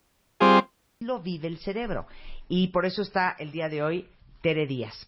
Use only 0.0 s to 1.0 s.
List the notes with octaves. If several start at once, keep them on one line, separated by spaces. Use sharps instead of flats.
G3 C4 F4 G#4 C5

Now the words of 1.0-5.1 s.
lo vive el cerebro. Y por eso está el día de hoy Tere Díaz,